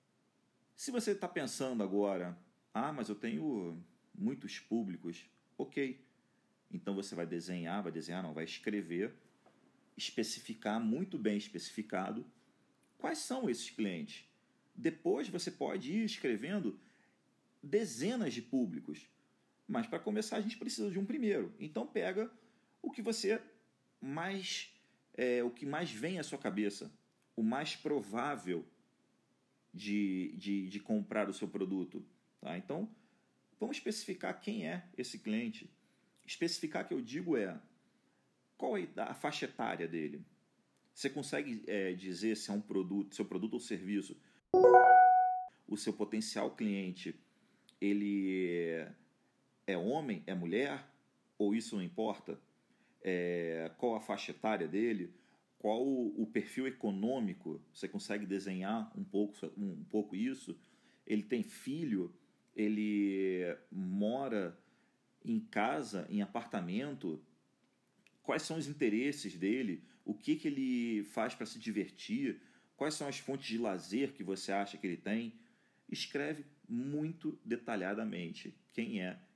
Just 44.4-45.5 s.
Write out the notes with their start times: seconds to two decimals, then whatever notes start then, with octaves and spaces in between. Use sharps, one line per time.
44.54 F#4
44.64 B4
44.74 F#5
44.84 F#5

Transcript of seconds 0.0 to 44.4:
Se você está pensando agora, ah, mas eu tenho muitos públicos, ok. Então você vai desenhar, vai desenhar, não, vai escrever, especificar muito bem especificado quais são esses clientes. Depois você pode ir escrevendo dezenas de públicos. Mas para começar a gente precisa de um primeiro. Então pega o que você mais é, o que mais vem à sua cabeça, o mais provável de, de, de comprar o seu produto. Tá? Então vamos especificar quem é esse cliente. Especificar que eu digo é qual é a faixa etária dele. Você consegue é, dizer se é um produto, seu produto ou serviço,